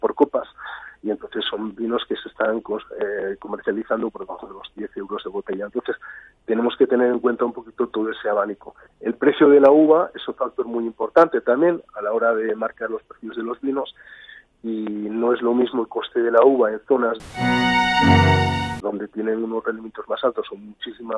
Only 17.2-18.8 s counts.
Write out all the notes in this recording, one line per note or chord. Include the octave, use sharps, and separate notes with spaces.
B2 F#3 B3 F#5 A#5
F#2 C#3 E3 A#3